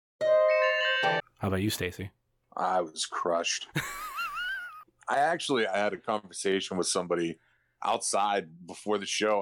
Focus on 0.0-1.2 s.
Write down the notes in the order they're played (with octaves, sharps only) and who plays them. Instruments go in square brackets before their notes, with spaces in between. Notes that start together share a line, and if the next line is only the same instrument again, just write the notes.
[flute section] C5 [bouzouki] D#5
[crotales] A#6 C#7 E7
A6 F7
G6 A#6 F#7
[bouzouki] D3 E3 G4 [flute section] G5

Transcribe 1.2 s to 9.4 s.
How about you, Stacy? I was crushed. I actually I had a conversation with somebody outside before the show.